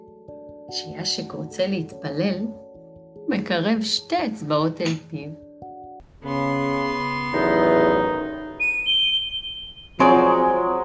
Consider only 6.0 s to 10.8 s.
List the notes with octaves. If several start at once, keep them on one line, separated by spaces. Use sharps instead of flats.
C#3 B3 C6
A1 E2 D#3 F#3 D#4
D#7
G7
F3 F#3 G#3 C4 C#5 D5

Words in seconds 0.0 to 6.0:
כשיאשק רוצה להתפלל, מקרב שתי אצבעות אל פיו,